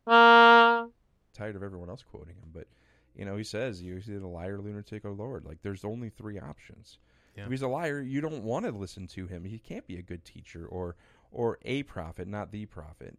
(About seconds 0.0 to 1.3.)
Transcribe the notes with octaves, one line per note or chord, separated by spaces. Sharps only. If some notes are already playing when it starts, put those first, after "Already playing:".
A#3